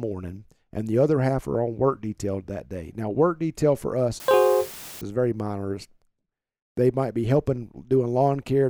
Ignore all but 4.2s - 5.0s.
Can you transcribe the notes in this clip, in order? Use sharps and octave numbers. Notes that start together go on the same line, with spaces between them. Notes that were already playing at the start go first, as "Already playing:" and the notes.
F#4 G#4 C5